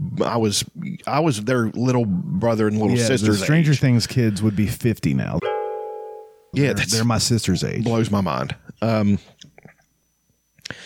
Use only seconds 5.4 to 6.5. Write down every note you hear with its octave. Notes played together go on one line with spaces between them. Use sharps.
G4 A4 B4 C5 D5 G#5